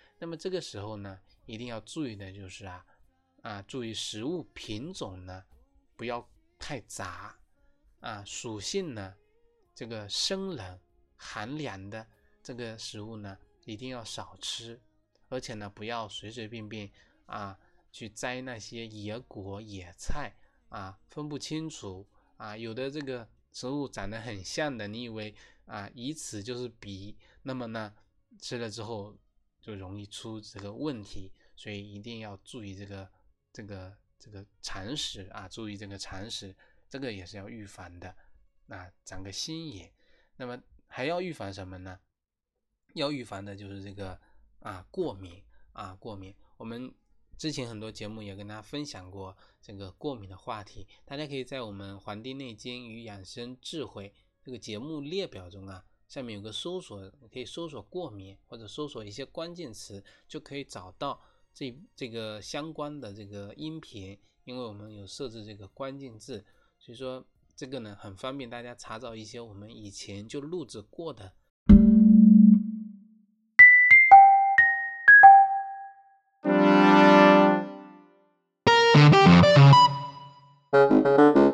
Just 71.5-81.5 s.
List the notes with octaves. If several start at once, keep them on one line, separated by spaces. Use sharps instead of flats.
G3 A3
B6
C7
G5
A#6
G#6
G5
F3 G3 C4 D4
A#4
D3
G4
F2
D5
C#3
B5
C#3
G#1
C#3
D3
C#2